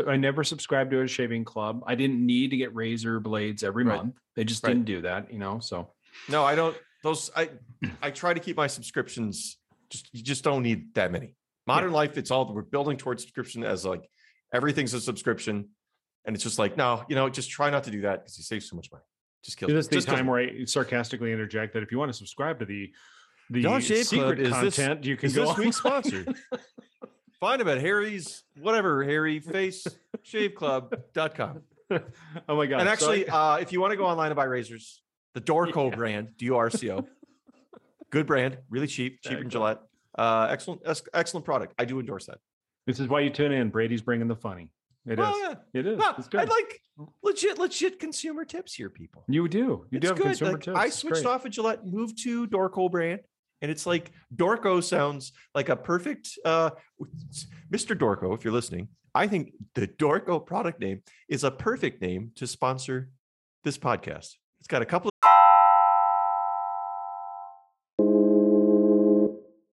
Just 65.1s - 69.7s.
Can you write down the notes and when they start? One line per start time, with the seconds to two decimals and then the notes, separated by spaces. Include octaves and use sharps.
65.23 F5 G5 A5 B5 C6 E6
67.99 G#3 D#4 E4 G#4 C5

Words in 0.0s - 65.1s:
I never subscribed to a shaving club. I didn't need to get razor blades every Right. month. They just Right. didn't do that. You know, so no, I don't. Those, I, I try to keep my subscriptions. Just, you just don't need that many. Modern life, it's all, we're building towards subscription as like everything's a subscription. And it's just like, no, you know, just try not to do that because you save so much money. Just kill this is the just time me. where I sarcastically interject that if you want to subscribe to the the Shave Club secret is this- content, you can is go this week's sponsor. Find them at Harry's, whatever, Harry Face Shaveclub.com. oh my god! And actually, I- uh, if you want to go online and buy razors, the Dorco Yeah. brand, D O R C O, good brand, really cheap, cheaper than Gillette. Uh, excellent, excellent product. I do endorse that. this is why you tune in. Brady's bringing the funny. It is. Well, yeah. It is. No, it's good. I like legit, legit consumer tips here, people. you do. You it's do have good. consumer Like, tips. I switched off of Gillette, moved to Dorco brand, and it's like Dorco sounds like a perfect uh Mr. Dorco, if you're listening. I think the Dorco product name is a perfect name to sponsor this podcast. It's got a couple